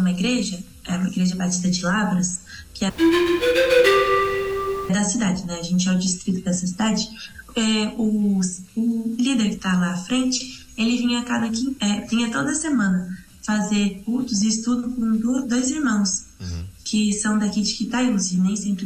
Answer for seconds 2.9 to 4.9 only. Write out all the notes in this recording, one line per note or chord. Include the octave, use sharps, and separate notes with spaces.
E4
F4
F4
B4
C5
B4
G4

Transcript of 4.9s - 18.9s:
da cidade, né? A gente é o distrito dessa cidade. É, o, o líder que está lá à frente, ele vinha cada é, vinha toda semana fazer cultos e estudo com dois irmãos uhum. que são daqui de Quitaiús e nem sempre